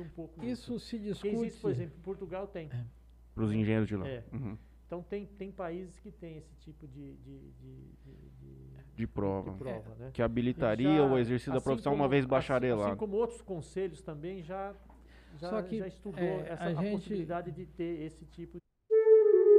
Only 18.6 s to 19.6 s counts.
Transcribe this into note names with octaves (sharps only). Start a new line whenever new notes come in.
A4
A4
G#4
F#4
G#4